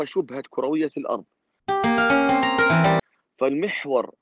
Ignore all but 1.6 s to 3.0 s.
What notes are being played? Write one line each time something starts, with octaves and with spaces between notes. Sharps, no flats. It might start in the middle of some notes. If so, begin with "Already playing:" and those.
G4
A#3
F5
C#4
C4
A#5
A#4
E3
G3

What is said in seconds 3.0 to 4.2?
فالمحور